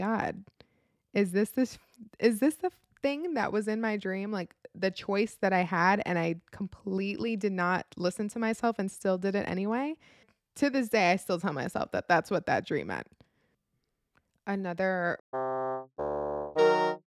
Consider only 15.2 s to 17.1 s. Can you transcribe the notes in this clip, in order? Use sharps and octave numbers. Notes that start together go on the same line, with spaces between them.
C3
D2
D#3 F#3 A#4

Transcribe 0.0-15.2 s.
God. Is this this is this the thing that was in my dream? Like the choice that I had and I completely did not listen to myself and still did it anyway. To this day, I still tell myself that that's what that dream meant. Another